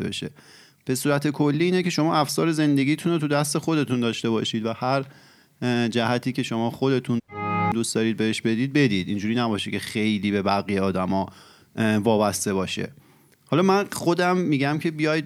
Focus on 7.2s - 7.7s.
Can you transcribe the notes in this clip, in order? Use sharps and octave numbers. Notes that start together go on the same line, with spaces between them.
G#2 F3 G#4